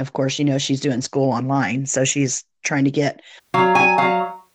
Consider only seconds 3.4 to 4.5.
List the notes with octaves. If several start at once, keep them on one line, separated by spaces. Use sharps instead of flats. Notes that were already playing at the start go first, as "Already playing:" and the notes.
F#3 F5
F#3 G#5
F#3 F5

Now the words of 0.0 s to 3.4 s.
Of course, you know, she's doing school online. So she's trying to get